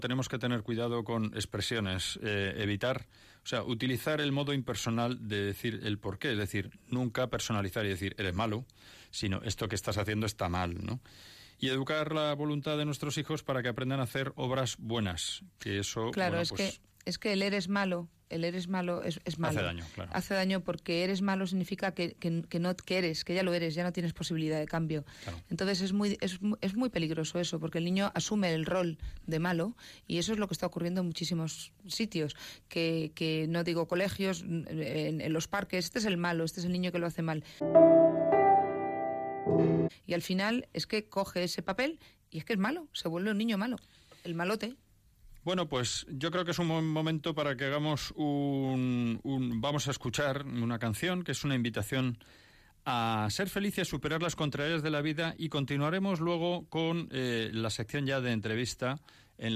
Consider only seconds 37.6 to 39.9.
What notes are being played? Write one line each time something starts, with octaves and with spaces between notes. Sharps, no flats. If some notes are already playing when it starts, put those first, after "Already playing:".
Already playing: C2 C3 E3 D4
E4
G4
E2 C3 E3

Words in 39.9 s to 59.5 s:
Y al final es que coge ese papel y es que es malo, se vuelve un niño malo, el malote. Bueno, pues yo creo que es un buen momento para que hagamos un, Vamos a escuchar una canción que es una invitación a ser feliz y a superar las contrariedades de la vida y continuaremos luego con eh, la sección ya de entrevista en